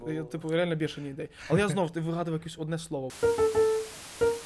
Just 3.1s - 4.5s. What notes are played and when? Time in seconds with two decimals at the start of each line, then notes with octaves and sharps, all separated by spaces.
3.23 A#4
3.38 A4
3.55 A4
4.21 A#4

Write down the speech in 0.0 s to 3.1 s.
Я, типу, реально бішені ідеї. Але я знов вигадував якесь одне слово,